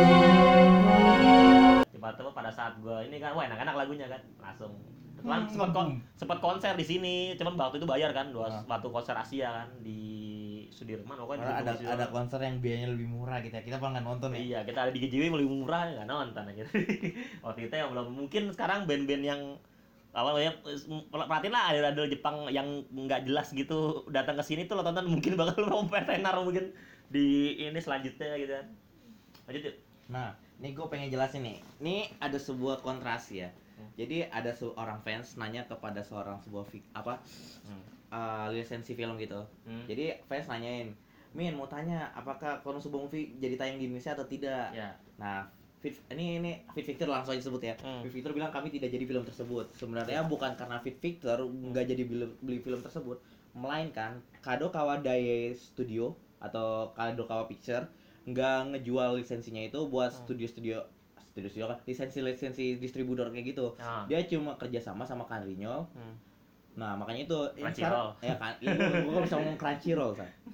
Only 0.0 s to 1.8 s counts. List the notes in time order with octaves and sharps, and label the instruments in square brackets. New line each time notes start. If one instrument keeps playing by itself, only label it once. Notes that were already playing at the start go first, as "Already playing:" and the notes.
Already playing: [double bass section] F3 [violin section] C4 F#4 C5 F#5
[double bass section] F#3
[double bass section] G#3 [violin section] F#4 A#4 C#5 F#5
[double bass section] C4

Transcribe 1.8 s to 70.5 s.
Coba coba pada saat gua ini kan wah enak-enak lagunya kan langsung Kebetulan Hmm, sempat kon sempat konser di sini, cuman waktu itu bayar kan dua Ah. waktu konser Asia kan di Sudirman pokoknya di ada Sudirman. ada konser yang biayanya lebih murah gitu ya. Kita malah nggak nonton ya. Iya, kita ada di GJW lebih murah nggak nonton aja. Waktu itu yang belum mungkin sekarang band-band yang apa ya perhatiin lah ada ada Jepang yang nggak jelas gitu datang ke sini tuh lo tonton mungkin bakal rompet tenar mungkin di ini selanjutnya gitu kan. Lanjut yuk. Nah, ini gue pengen jelasin nih. Ini ada sebuah kontras ya. Hmm. Jadi ada seorang fans nanya kepada seorang sebuah fik- apa eh, lisensi film gitu. Hmm. Jadi fans nanyain, Min mau tanya apakah Konosuba movie jadi tayang di Indonesia atau tidak? Ya. Nah, Fit, ini ini Fit Victor langsung aja sebut ya. Hmm. Fit Victor bilang kami tidak jadi film tersebut. Sebenarnya bukan karena Fit Victor nggak jadi beli, beli film tersebut, melainkan Kadokawa Daiei Studio atau Kadokawa Picture nggak ngejual lisensinya itu buat Hmm. studio-studio studio-studio kan lisensi-lisensi distributor kayak gitu. Ah. Dia cuma kerjasama sama Kanrinyol. Hmm. Nah, makanya itu Crunchyroll. ya kan, ini gua bisa ngomong Crunchyroll, San.